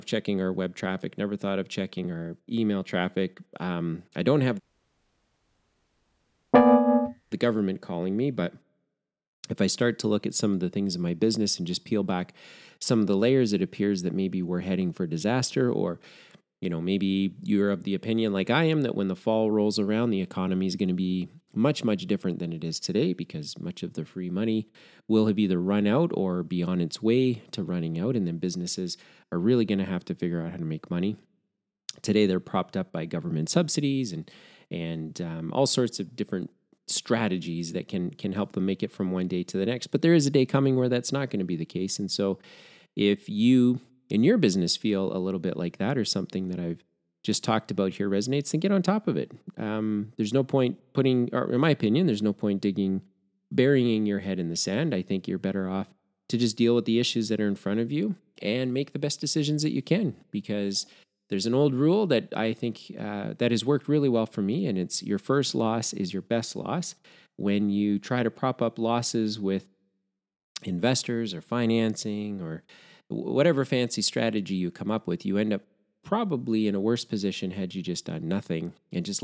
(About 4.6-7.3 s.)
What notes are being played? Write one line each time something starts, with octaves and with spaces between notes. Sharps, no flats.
A#3 B3 D5 G#5